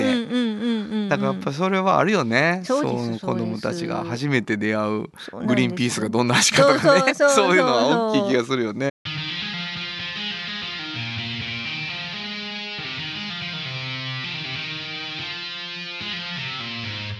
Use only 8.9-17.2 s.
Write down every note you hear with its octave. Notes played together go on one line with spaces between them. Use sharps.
D#3
D#3
F3
G#3
F3
F3
F3
G#3
F3
G#3
F3
D#3
A#2
A#2
A#2
D#3
F3
G#3
D#3
C3
D#3
G#3
F3
F3
D#3
C3
F3
D#3
C3
D#3
F3
G#3
F3
C3
A#2
G#2